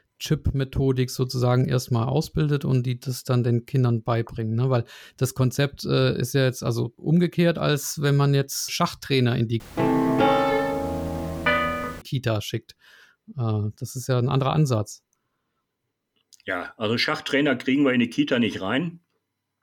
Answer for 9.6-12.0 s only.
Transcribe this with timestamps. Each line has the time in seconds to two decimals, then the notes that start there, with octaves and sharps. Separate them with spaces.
9.77 C3 D#3 E3 A3
10.19 D#3 G#3 C#4 A4
10.69 E2
11.46 B3 D5